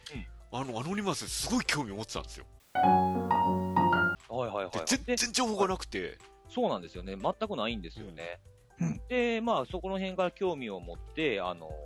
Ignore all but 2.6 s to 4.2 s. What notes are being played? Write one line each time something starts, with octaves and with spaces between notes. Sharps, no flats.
F#5
F#2 G#5
A#3
A#5
F#2
F3 A#5
F6